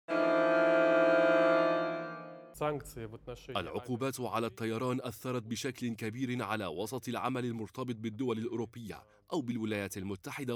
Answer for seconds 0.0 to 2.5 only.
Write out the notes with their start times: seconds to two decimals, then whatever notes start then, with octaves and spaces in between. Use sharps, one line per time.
0.08 D3 E3 F3 A#3 D#4